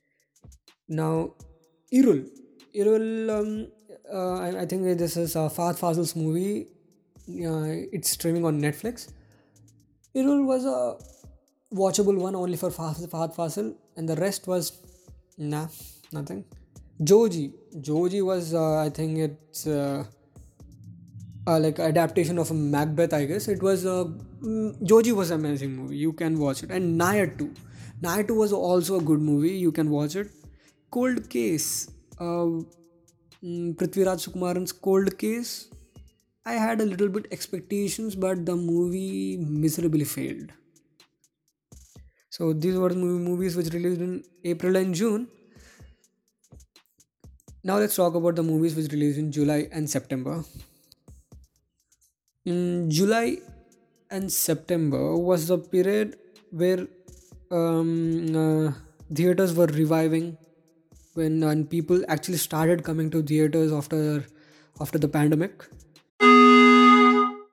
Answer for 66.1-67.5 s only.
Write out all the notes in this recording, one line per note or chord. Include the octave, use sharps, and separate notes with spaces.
B3 G#4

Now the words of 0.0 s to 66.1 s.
now Irul Irul um, uh, I, I, think this is uh, Fahadh Faasil's movie uh, it's streaming on Netflix Irul was a watchable one only for Fahadh Faasil and the rest was nah nothing Joji. Joji was, uh, I think it's uh, uh, like adaptation of a Macbeth. I guess it was. Mm, Joji was amazing movie. You can watch it. And Nayattu. Nayar 2 was also a good movie. You can watch it. Cold Case. Uh, mm, Prithviraj Sukumaran's Cold Case. I had a little bit expectations, but the movie miserably failed. So these were the movies which released in April and June. Now let's talk about the movies which released in July and September. In July and September was the period where um, uh, theaters were reviving when uh, people actually started coming to theaters after after the pandemic.